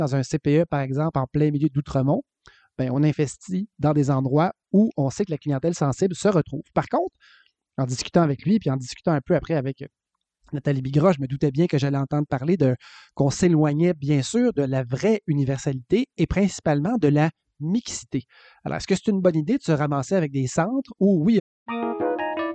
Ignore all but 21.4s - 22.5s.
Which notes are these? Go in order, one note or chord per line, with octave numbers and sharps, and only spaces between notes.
A#3 A#5 D6 D#6
E4 G#4
D#4 F4 B4 C#5
D#5 G#5 A#5
E4 D5